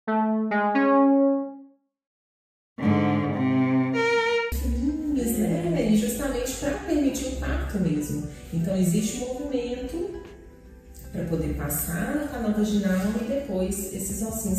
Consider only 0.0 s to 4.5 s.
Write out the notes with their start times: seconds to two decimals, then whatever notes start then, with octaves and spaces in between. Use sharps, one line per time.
0.07 A3
0.51 G#3
0.75 C#4
2.79 G#2 D3
3.33 C3
3.96 A#4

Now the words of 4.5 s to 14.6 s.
fininhos, né? E justamente para permitir o parto mesmo. Então existe um movimento para poder passar no canal vaginal e depois esses ossinhos